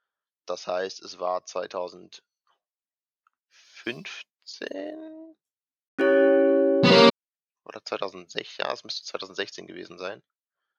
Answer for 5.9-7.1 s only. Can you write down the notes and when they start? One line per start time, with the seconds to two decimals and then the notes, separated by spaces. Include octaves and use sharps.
5.99 C#4 E4 G4 C#5
6.84 B3
6.91 A#3 C#4 G4 C#5